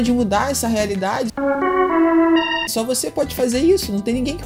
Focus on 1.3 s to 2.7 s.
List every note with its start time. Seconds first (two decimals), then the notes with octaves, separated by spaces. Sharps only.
1.37 C#4
1.62 F#4
1.90 E4
2.36 A#5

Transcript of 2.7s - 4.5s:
Só você pode fazer isso. Não tem ninguém que